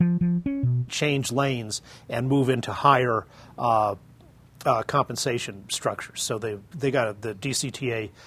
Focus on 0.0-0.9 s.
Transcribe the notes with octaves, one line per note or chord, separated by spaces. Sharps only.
F3
F3
C#4
B2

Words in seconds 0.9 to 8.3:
change lanes and move into higher uh, uh, compensation structures. So they they got the DCTA.